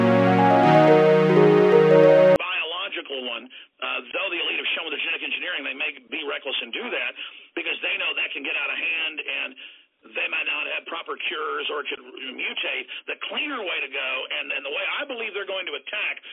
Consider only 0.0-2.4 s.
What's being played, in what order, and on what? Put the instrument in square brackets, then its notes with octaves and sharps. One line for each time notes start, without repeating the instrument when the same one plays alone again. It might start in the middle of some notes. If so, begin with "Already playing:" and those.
Already playing: [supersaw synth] A#2 F#3 A#3 C#4 [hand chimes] C#5
[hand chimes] F#5
G#5
D#5
[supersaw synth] D#3 F#3 D#4 [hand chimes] F#5
[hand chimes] D#5
A#4
F#4
G#4
A#4
C#5
C#5
D#5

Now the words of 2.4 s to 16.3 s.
biological one, uh, though the elite have shown with the genetic engineering they may be reckless and do that because they know that can get out of hand and they might not have proper cures or it could mutate. The cleaner way to go, and, and the way I believe they're going to attack